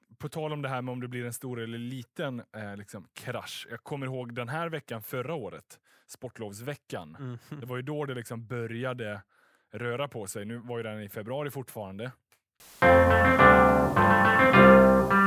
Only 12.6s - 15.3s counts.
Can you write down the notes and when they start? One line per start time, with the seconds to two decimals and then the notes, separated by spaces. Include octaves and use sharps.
12.82 F2 F3 A3 C4
13.10 A3
13.25 C4
13.39 D2 C3 G3 D4
13.96 G2 F3 A3
14.10 A3
14.25 A3
14.39 C4
14.53 C2 C3 G3 F4
15.11 G3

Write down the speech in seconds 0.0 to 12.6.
på tal om det här med om det blir en stor eller liten eh, liksom krasch. Jag kommer ihåg den här veckan förra året, sportlovsveckan. Mm. Det var ju då det liksom började röra på sig. Nu var ju den i februari fortfarande.